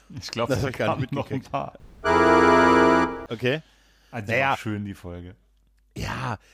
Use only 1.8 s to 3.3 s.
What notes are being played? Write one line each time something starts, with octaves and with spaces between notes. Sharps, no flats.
F2 E4 G#4 A#4 D6 F#6